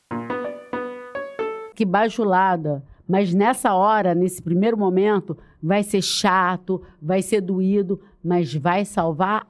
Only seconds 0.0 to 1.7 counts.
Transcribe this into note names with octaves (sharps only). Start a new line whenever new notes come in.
A#2
B3
D5
B3
C#5
A4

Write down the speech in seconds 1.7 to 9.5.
que bajulada. Mas nessa hora, nesse primeiro momento, vai ser chato, vai ser doído, mas vai salvar